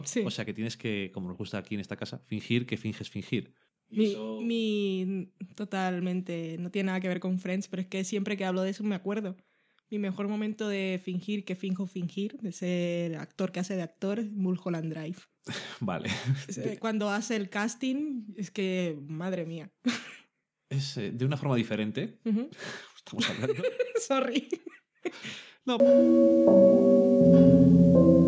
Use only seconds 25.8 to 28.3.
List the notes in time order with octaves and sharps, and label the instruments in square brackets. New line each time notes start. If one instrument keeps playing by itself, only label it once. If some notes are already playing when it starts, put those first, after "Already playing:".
Already playing: [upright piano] B3 C#5
E4
B3
G3 C#5
B3
B3
F2
C#3
F2
E3 C5